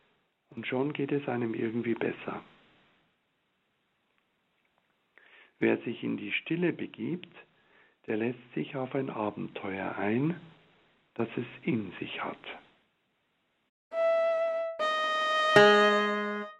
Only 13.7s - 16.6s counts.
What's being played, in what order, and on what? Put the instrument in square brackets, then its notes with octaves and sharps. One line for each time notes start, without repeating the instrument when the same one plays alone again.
[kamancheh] E5
D#5
[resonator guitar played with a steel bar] G#3